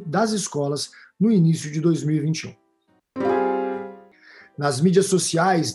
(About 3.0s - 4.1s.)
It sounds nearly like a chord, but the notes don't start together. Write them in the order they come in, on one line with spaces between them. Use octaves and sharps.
C4 G3 F4 G#4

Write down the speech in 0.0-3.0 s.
das escolas no início de 2021.